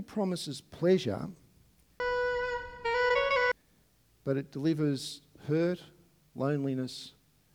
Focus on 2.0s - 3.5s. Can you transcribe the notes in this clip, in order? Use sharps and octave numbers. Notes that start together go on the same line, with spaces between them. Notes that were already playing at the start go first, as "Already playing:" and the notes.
Already playing: B4
A#4
B4
B4
C#5
C#5
B4